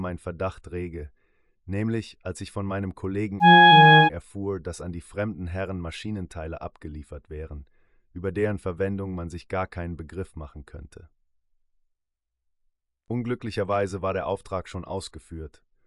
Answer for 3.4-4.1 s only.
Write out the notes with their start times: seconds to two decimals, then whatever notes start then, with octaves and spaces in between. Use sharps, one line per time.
3.41 F3 G#5
3.72 D#3